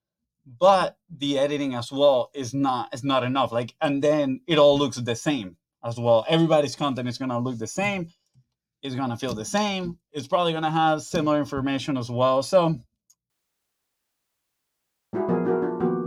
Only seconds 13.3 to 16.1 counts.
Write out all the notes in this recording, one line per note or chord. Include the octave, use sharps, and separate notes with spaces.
G3 G#3 E4 F#4 G#4
F3 F#3 B3 F#4 G#4 A#4
D4 E4 F#4 G#4 A#4
D4 F4
D#3 F3 A#3 B3 F#4 G4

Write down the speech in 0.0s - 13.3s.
but the editing as well is not is not enough like and then it all looks the same as well. Everybody's content is going to look the same it's going to feel the same it's probably going to have similar information as well. So